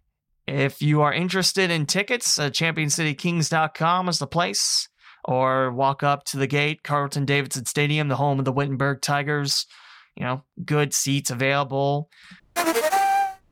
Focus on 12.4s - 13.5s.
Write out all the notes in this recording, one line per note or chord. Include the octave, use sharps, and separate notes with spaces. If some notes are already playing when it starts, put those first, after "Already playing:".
F5
E4
A#4
D#5
G5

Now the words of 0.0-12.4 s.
If you are interested in tickets, uh, ChampionCityKings.com is the place. Or walk up to the gate, Carlton Davidson Stadium, the home of the Wittenberg Tigers. You know, good seats available.